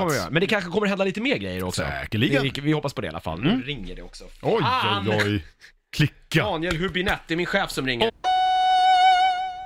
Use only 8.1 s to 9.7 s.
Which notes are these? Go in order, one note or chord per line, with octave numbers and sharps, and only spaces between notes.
F#5